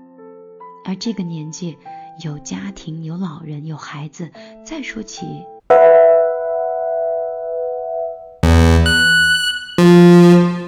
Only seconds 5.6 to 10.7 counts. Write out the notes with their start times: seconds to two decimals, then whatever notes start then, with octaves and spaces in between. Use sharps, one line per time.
5.70 B4 E5 F#5
8.43 E2
8.86 F#6
9.78 F3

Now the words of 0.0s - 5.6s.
而这个年纪，有家庭、有老人、有孩子，再说起